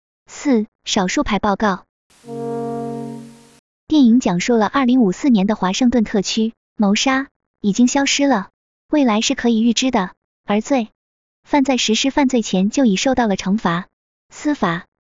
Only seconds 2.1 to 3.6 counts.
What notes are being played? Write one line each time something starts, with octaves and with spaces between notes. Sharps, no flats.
C#3 A#3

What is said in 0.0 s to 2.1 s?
四少数派报告。